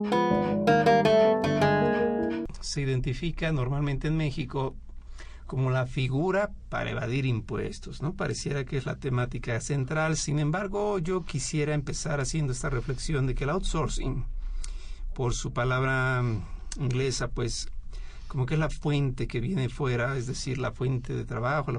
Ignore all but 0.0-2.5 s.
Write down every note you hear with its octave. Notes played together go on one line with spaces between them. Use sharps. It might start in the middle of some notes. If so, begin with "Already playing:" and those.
Already playing: G#3
F3 B3
G#1
G#2
D#3 A#3
G3 A#3
G3 A3
B3
G1 A3
G1 G#3
A#3
A#3
E4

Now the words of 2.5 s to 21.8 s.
se identifica normalmente en México como la figura para evadir impuestos, ¿no? Pareciera que es la temática central. Sin embargo, yo quisiera empezar haciendo esta reflexión de que el outsourcing, por su palabra inglesa, pues como que es la fuente que viene fuera, es decir, la fuente de trabajo, la